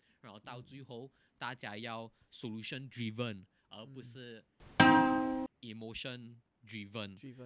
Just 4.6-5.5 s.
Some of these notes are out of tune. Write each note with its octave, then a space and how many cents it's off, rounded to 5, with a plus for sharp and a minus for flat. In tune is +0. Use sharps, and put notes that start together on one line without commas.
C4 +0 D#4 +30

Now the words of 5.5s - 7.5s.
emotion driven，